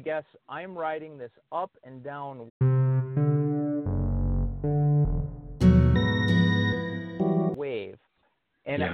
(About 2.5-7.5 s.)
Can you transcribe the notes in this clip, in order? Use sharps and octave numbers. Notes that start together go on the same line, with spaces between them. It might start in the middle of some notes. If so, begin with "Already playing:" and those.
C3
D3
F#1
D3
E1
D#2 B2 F3 F#3 A3
G#2 B3 A#6
F3 E4
E3 F#3 G3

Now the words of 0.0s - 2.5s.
guess I'm riding this up and down